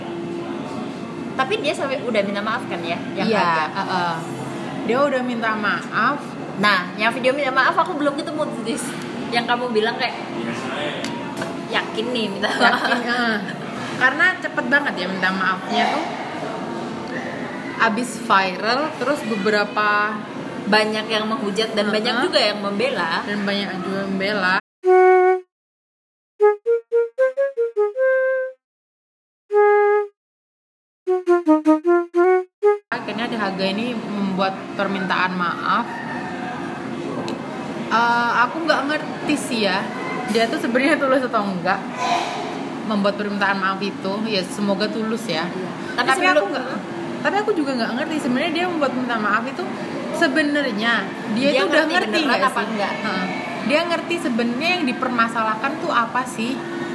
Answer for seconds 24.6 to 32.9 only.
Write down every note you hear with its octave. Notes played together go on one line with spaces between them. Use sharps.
F#4
G#4
A#4
A#4
C5
C#5
A#4
G#4
C5
G#4
F#4
F4
D#4
D#4
F4
F4
F#4
G#4